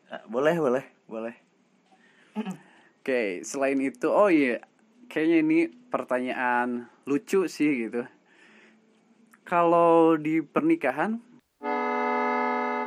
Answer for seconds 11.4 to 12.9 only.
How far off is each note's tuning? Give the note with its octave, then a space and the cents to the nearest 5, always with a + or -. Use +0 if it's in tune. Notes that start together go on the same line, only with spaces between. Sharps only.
B3 +0 D4 +0 G#4 +30